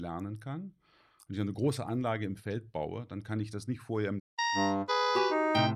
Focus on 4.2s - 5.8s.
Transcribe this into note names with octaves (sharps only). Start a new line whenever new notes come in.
A#5
G2
G#4 B4
F#4 G4 G#5
D#4
A2 C3 G5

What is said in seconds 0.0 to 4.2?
lernen kann wenn ich eine große Anlage im Feld baue, dann kann ich das nicht vorher im